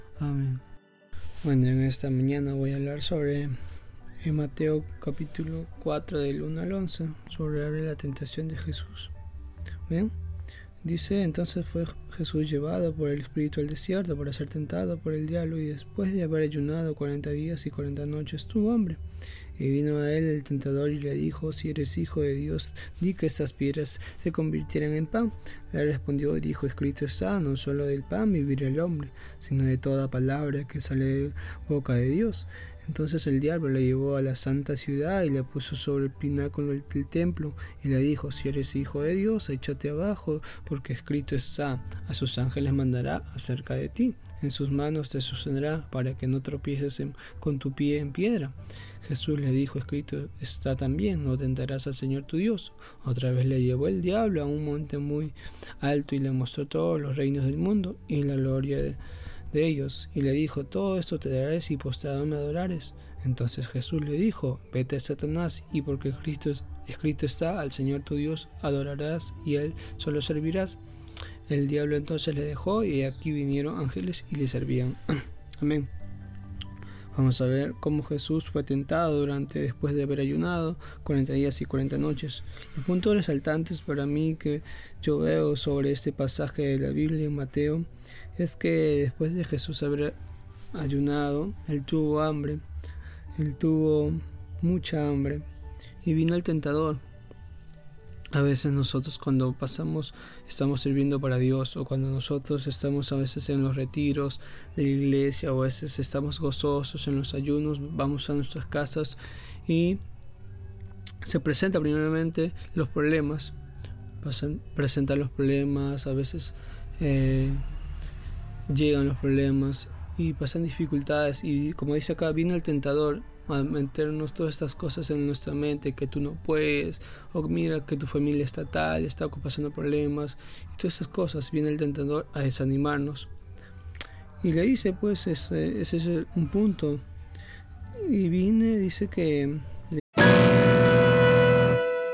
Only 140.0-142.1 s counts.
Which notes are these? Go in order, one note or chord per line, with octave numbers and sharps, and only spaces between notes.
A#1 E2 B2 F#3 B4 E5 G#6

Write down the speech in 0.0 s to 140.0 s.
Amén. Bueno, en esta mañana voy a hablar sobre en Mateo capítulo 4 del 1 al 11 sobre la tentación de Jesús. ¿Ven? Dice, entonces fue Jesús llevado por el Espíritu al desierto para ser tentado por el diablo y después de haber ayunado 40 días y 40 noches tuvo hambre. Y vino a él el tentador y le dijo, si eres hijo de Dios, di que estas piedras se convirtieran en pan. Le respondió y dijo, escrito está, no solo del pan vivirá el hombre, sino de toda palabra que sale de boca de Dios. Entonces el diablo le llevó a la santa ciudad y le puso sobre el pináculo del, templo y le dijo, si eres hijo de Dios, échate abajo, porque escrito está, a sus ángeles mandará acerca de ti, en sus manos te sostendrá para que no tropieces con tu pie en piedra. Jesús le dijo, escrito está también, no tentarás al Señor tu Dios. Otra vez le llevó el diablo a un monte muy alto y le mostró todos los reinos del mundo y la gloria de ellos, y le dijo, todo esto te daré si postrado me adorares. Entonces Jesús le dijo, vete Satanás, y porque escrito está, al Señor tu Dios adorarás y a él solo servirás. El diablo entonces le dejó, y aquí vinieron ángeles y le servían. Amén. Vamos a ver cómo Jesús fue tentado durante después de haber ayunado 40 días y 40 noches. Los puntos resaltantes para mí que yo veo sobre este pasaje de la Biblia en Mateo es que después de Jesús haber ayunado, él tuvo hambre, él tuvo mucha hambre y vino el tentador a veces nosotros cuando pasamos estamos sirviendo para Dios o cuando nosotros estamos a veces en los retiros de la iglesia o a veces estamos gozosos en los ayunos, vamos a nuestras casas y se presentan primeramente los problemas, presentan los problemas, a veces eh, llegan los problemas y pasan dificultades y como dice acá viene el tentador a meternos todas estas cosas en nuestra mente que tú no puedes o mira que tu familia está tal está pasando problemas y todas esas cosas viene el tentador a desanimarnos. Y le dice pues ese, ese es un punto. Y viene dice que le